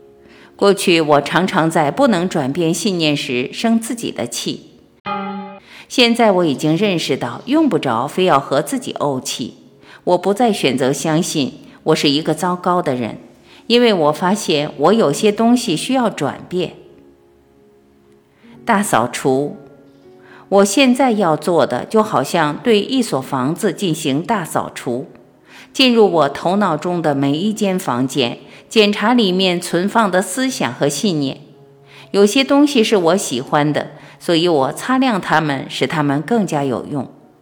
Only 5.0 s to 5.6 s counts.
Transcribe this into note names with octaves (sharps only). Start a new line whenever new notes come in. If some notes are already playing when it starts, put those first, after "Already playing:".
G3 G#4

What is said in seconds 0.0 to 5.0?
过去我常常在不能转变信念时生自己的气，